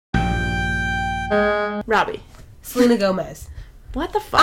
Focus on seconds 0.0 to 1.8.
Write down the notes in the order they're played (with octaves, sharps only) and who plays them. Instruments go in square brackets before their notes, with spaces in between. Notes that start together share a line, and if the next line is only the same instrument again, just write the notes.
[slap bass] A#1 G2 [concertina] G5
[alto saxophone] G#3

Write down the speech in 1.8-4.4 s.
Robbie. Selena Gomez. What the fuck?